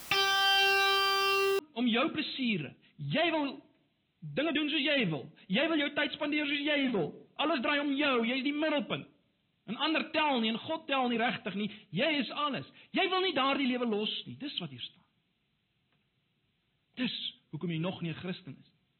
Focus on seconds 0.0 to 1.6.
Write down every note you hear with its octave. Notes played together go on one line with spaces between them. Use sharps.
G4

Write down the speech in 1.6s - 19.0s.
om jou plesiere. Jy wil dinge doen soos jy wil. Jy wil jou tyd spandeer soos jy wil. Alles draai om jou. Jy's die middelpunt. En ander tel nie en God tel nie regtig nie. Jy is alles. Jy wil nie daardie lewe los nie. Dis wat hier staan. Dis hoekom jy nog nie 'n Christen is.